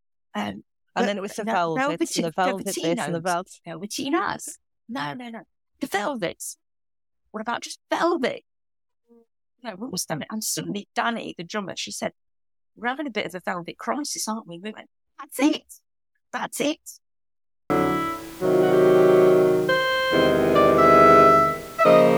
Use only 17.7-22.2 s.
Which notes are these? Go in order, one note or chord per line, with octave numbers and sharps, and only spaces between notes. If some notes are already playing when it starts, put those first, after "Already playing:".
Already playing: F2 D3 F#3 E4
C3 D#3 F#3
F4
F#4
G4
C5
E2 C3 D#3 G#3
D5
E5
E5
C#3 F3 A#3 D#5